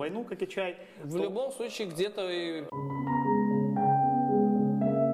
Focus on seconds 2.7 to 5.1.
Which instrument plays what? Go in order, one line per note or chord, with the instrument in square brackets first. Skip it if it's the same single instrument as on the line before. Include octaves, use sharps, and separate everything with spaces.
[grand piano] C#3 B5
B5
B3
A#5
G#3
C#3
C#3 G5
B3
G#3
C#3
A#3 E5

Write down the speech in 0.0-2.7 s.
войну, как и чай. В то- любом случае где-то